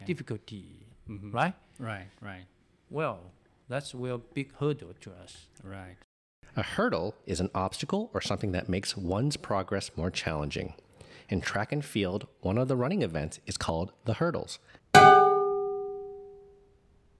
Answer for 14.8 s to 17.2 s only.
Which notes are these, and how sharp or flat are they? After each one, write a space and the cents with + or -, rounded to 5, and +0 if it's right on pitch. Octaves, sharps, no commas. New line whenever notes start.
G4 +40 F#5 +20